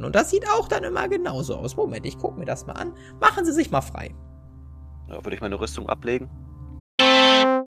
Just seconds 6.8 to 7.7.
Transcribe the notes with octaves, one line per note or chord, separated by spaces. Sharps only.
A3 C4 A4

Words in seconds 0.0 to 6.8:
Und das sieht auch dann immer genauso aus. Moment, ich gucke mir das mal an. Machen Sie sich mal frei. Da würde ich meine Rüstung ablegen.